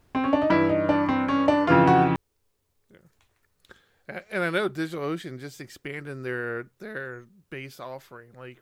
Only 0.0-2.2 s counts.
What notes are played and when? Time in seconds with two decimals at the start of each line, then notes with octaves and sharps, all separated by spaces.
0.15 C4
0.24 C#4
0.33 D4
0.42 D#4
0.50 G2 E3 E4
0.69 D#4
0.89 D4
1.09 C4
1.28 C#4
1.48 D4
1.67 F2 C#3 E3 F4
1.87 F#4